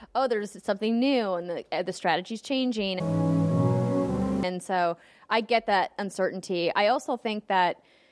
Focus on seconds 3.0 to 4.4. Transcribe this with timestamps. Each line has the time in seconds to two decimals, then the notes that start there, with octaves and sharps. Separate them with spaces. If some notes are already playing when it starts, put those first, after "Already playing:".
Already playing: G#2 E3 G#3 C#4
3.49 B2 F#3 A#3 C#4
4.09 D2 D3 G3 C4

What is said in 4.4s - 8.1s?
And so I get that uncertainty. I also think that